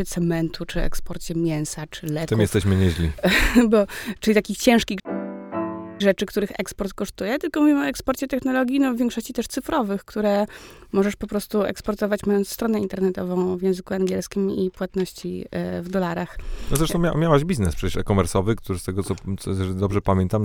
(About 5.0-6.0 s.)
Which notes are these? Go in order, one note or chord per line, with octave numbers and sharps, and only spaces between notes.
G3 B3 C#4 D4 E4
F#2 A2 E4 E5 E6